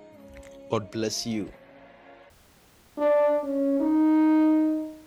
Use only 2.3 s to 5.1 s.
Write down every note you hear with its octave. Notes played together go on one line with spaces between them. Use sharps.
D4
C#4
D#4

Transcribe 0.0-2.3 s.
God bless you.